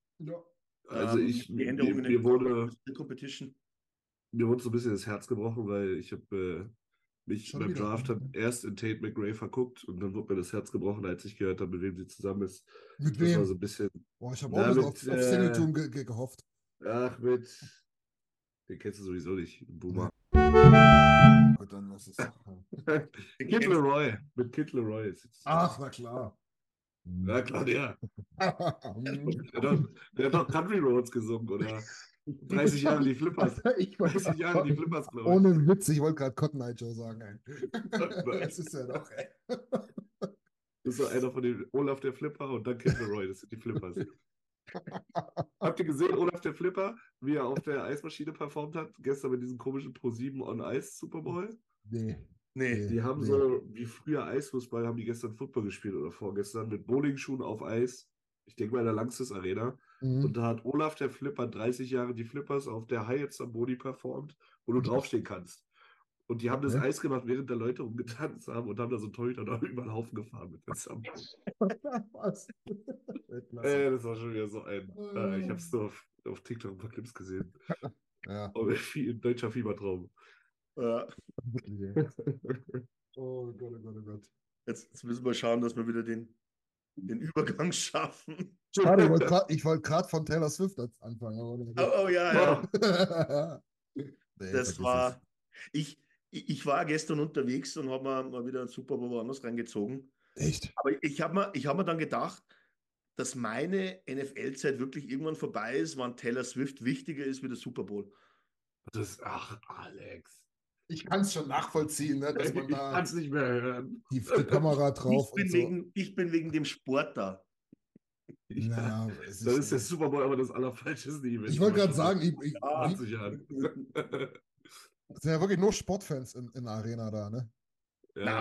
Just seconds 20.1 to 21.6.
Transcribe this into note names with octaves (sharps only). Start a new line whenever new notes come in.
D2 F#4
F#4 A4
C#3 E3 A3
E5 G5
D2
C#3 E3 A3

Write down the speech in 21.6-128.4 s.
gut, dann lass es. Kid Leroy, mit Kid Leroy ist. Ach, na klar. Ja, klar, der. Der hat doch, der hat doch Country Roads gesungen, oder? 30 Jahre die Flippers. ich weiß 30 Jahre die Flippers, glaube Ohne Witz, ich wollte gerade Cotton Eye Joe sagen, ey. Das ist ja doch, ey. ich. Das ist so einer von den Olaf der Flipper und dann Kid Leroy, das sind die Flippers. Habt ihr gesehen, Olaf der Flipper, wie er auf der Eismaschine performt hat, gestern mit diesem komischen Pro7 on Ice Super Bowl? Nee. Nee, Die haben Nee. so, wie früher Eisfußball, haben die gestern Football gespielt oder vorgestern mit Bowlingschuhen auf Eis. Ich denke mal in der Langsys Arena. Mhm. Und da hat Olaf der Flipper 30 Jahre die Flippers auf der Hyatt Zamboni performt, wo du draufstehen kannst. Und die haben das Ja. Eis gemacht, während da Leute rumgetanzt haben und haben da so Torhüter noch über den Haufen gefahren mit der Zamboni. Was? Äh, das war schon wieder so ein. Äh, ich habe es nur auf, auf TikTok ein paar Clips gesehen. Ja, wie ein deutscher Fiebertraum. ey. Oh Gott, oh Gott, oh Gott. jetzt, jetzt müssen wir schauen, dass wir wieder den, den Übergang schaffen. Schade, ich wollte gerade von Taylor Swift als anfangen. Oh, oh ja, ja. Nee, Das war. Ich, ich ich war gestern unterwegs und habe mir mal wieder einen Super Bowl woanders reingezogen. Echt? Aber ich habe mir, ich hab mir dann gedacht, dass meine NFL-Zeit wirklich irgendwann vorbei ist, wann Taylor Swift wichtiger ist wie der Super Bowl. Das, ach, Alex. Ich kann es schon nachvollziehen, ne, dass man Ich da kann es nicht mehr hören. die, die Kamera drauf Ich bin, und so. wegen, ich bin wegen dem Sport da. Naja, es Dann ist der ist, Super Bowl aber das allerfalscheste Event. ich wollte gerade sagen, ich, ich, Ah, wie- 80 Jahren. Es sind ja wirklich nur Sportfans in, in der Arena da, ne? Na, Ja.